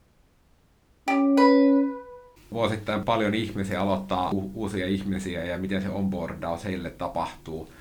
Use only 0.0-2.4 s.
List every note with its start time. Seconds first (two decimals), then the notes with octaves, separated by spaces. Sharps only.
1.08 C#4 G4
1.37 B4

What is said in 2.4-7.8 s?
vuosittain paljon ihmisiä, aloittaa u- uusia ihmisiä ja miten se onboardaus heille tapahtuu.